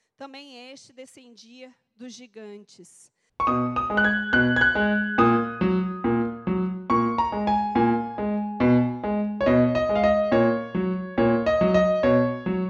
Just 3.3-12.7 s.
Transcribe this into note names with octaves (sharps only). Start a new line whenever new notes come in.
C#6
B2 D#6
D#6
G#3
F#6
G#6
B2 F#6
G#6
F#6
G#3
A#2 D#6
F#3
A#2
F#3
A#2 C#6
A#5
G#3
G#5
A#2 G#5
G#3
B2
G#3
C#5
B2 D#5
D#5
G#3
F5
D#5
A#2 C#5
F#3
A#2 C#5
D#5
F#3
D#5
B2 C#5
F#3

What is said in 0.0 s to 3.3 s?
Também este descendia dos gigantes.